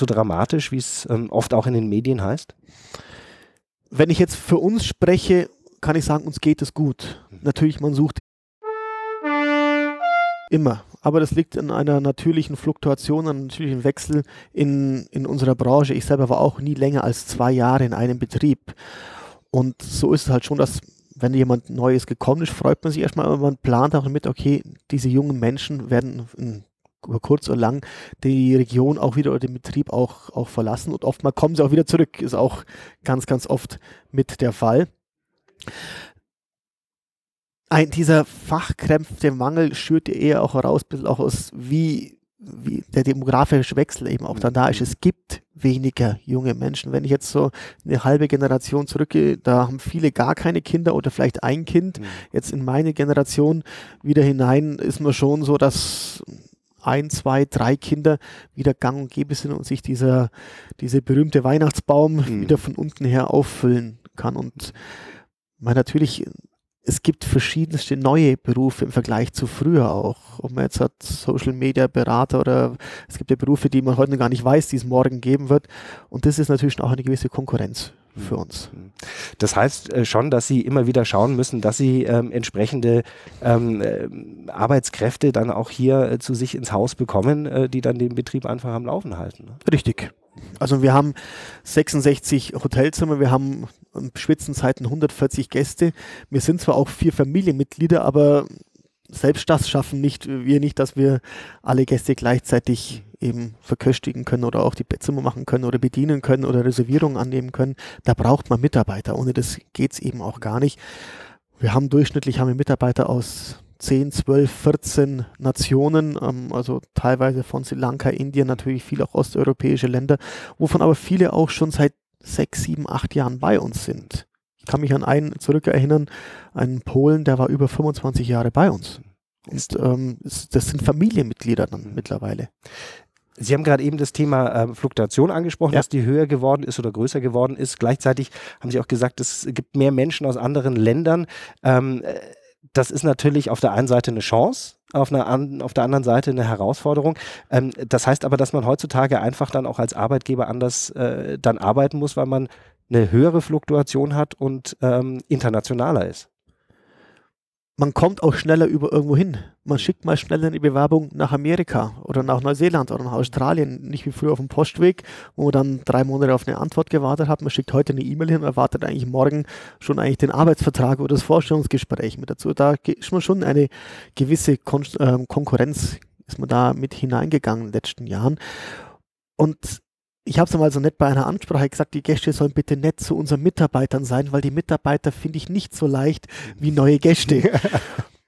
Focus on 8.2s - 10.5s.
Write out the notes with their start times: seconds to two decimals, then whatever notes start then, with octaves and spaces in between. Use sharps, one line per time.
8.65 A4
9.25 D4
10.01 F5